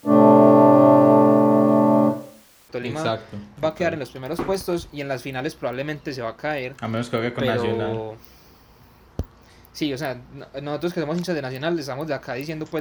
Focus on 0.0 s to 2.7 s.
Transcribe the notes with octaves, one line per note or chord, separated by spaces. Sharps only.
A2 C3 A3 D4